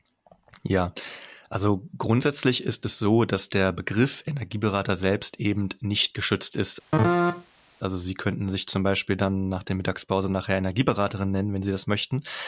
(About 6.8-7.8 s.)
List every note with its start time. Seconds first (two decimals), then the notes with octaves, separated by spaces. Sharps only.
6.93 D#3
6.99 A2
7.04 F3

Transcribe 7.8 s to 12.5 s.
Also Sie könnten sich zum Beispiel dann nach der Mittagspause nachher Energieberaterin nennen, wenn Sie das möchten.